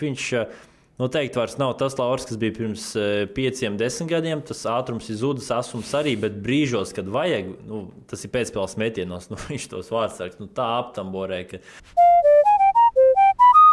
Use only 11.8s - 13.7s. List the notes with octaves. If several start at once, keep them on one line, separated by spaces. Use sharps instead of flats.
F5
D5
G#5
G5
A#5
C5
G5
B5
D#6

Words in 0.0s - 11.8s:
Viņš, uh, Noteikti vairs nav tas Lauris, kas bija pirms uh, pieciem, desmit gadiem. Tas ātrums ir zudis, asums arī, bet brīžos, kad vajag, nu, tas ir pēcspēles metienos, nu, viņš tos vārdsargs nu, tā aptamborē, ka